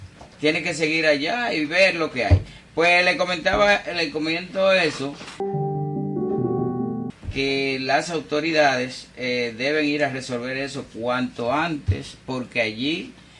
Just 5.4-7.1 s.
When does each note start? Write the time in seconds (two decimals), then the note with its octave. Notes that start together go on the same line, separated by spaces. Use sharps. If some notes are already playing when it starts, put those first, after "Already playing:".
Already playing: G3 G4
5.53 D3
5.75 D3
5.96 G3
6.16 A3 F#4
6.30 G4
6.38 B2
6.44 F#4
6.58 B2 G4
6.79 A3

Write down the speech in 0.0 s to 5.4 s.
Tiene que seguir allá y ver lo que hay. Pues le comentaba, le comento eso,